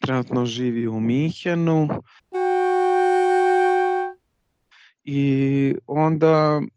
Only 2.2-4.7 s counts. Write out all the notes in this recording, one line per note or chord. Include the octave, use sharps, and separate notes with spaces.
F#4 G5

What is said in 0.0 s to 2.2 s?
trenutno živi u Mihenu